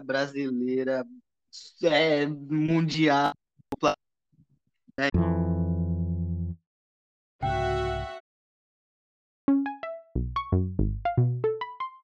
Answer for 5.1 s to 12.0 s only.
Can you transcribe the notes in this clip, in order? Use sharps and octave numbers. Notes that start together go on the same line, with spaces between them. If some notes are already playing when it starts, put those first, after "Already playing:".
F2 E3
C2 G#2 C#3 F#4 E5 F#5 G5
C#4
G#5
E5
B1
C#6
F#2
G#1
F5
B2
A4
B5
C6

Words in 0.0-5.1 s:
brasileira é mundial, é